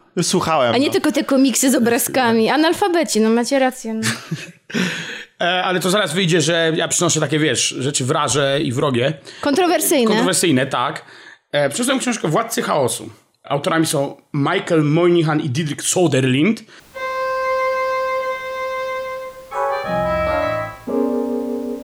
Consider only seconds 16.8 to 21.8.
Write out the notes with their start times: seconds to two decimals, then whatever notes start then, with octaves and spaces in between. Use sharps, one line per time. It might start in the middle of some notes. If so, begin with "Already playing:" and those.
16.96 C5
18.22 C5
19.51 G4 A4 B4 C#5 G#5 C#6
19.70 G#4 D5 G5
19.84 C2 F2 C4 D#5 G#5
20.04 E4
20.27 D4 C#5 F5
20.42 A1 C#6 B6
20.87 B3 C#4 G#4 A#4 C5 D5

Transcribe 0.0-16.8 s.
Słuchałem. A nie no. tylko te komiksy z obrazkami. Analfabeci, no macie rację. No. E, ale to zaraz wyjdzie, że ja przynoszę takie, wiesz, rzeczy wraże i wrogie. Kontrowersyjne. Kontrowersyjne, tak. E, przyniosłem książkę Władcy Chaosu. Autorami są Michael Moynihan i Didrik Soderlind.